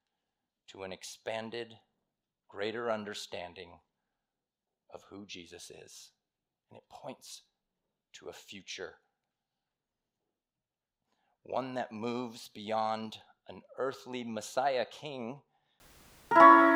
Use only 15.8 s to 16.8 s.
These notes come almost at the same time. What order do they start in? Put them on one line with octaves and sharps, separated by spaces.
A#4 E4 C#4